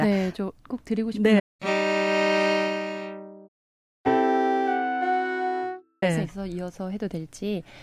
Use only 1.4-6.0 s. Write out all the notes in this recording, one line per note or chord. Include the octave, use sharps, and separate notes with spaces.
G3 D#4
C4 E4 G4 A4
F#5
F#4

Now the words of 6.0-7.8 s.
말씀 있어서 이어서 해도 될지.